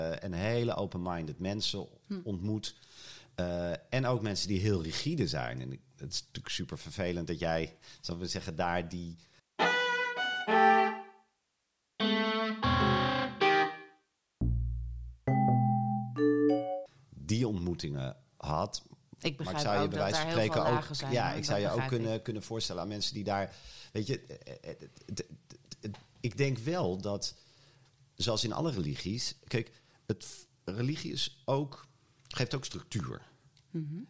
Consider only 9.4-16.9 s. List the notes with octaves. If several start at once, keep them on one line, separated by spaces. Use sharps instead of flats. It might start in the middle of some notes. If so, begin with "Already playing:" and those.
B4
F#5
A3 G4
G#3 A3 B3
E2 G#2 B2 C4 C#5
C3 G#3 F#4
D#3 G4
A#1
C3 G#3 G5
B2
D4 A4
C#5 F#5